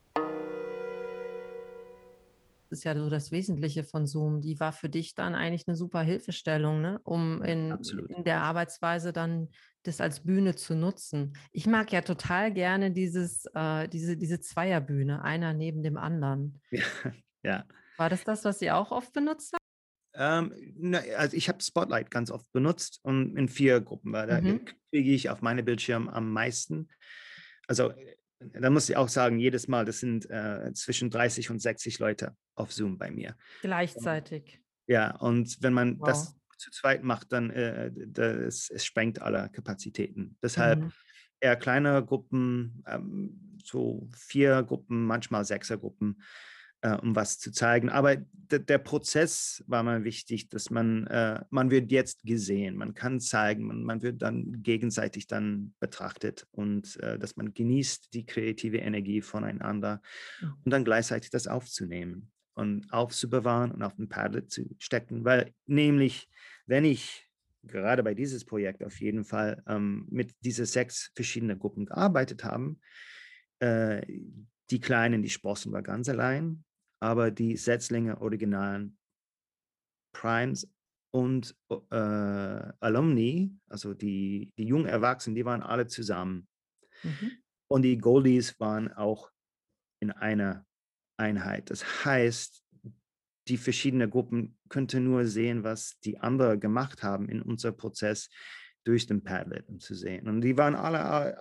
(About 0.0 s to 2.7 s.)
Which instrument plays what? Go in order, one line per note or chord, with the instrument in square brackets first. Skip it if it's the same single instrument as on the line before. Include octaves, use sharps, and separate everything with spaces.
[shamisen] D#3 [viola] F#3 B4 [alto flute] A#4